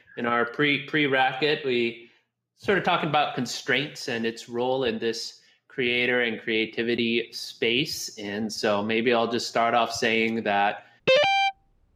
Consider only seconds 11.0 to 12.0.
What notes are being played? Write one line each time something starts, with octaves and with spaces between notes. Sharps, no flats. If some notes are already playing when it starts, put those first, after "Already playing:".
C5
D5
G5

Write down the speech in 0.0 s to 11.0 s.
in our pre pre racket, we started talking about constraints and its role in this creator and creativity space. And so maybe I'll just start off saying that,